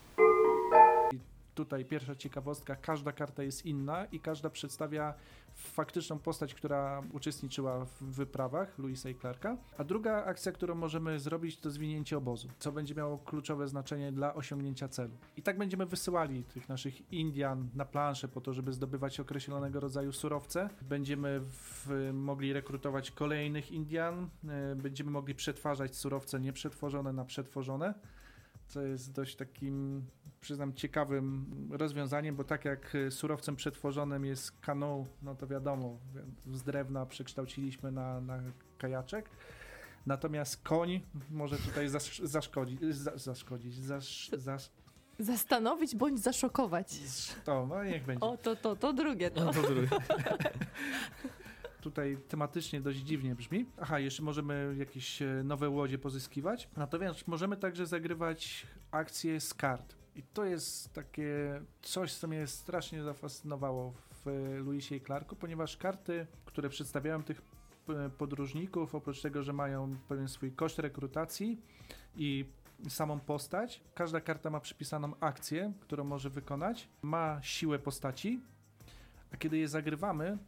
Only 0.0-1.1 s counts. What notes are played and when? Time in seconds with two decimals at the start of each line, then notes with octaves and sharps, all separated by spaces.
0.18 F#4 A4
0.44 F4
0.72 A#4 D#5 A5